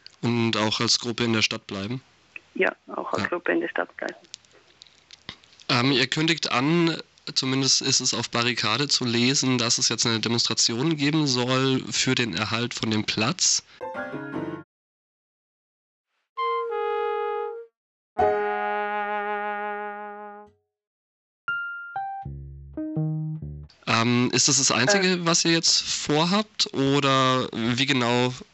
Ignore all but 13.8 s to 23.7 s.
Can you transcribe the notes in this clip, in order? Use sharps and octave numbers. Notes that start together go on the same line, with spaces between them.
C5 A5
B1 C4 D5 F6 F#6 G#6
C#3 D#4
G2 D3 E3 F3 D#4 E4
A#4 C6
G#4
G#3 G#4 D#5 F#5
F6
G5
C#2
D#4
D#3
D2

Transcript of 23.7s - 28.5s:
Ähm, ist das das Einzige, äh, was ihr jetzt vorhabt oder wie genau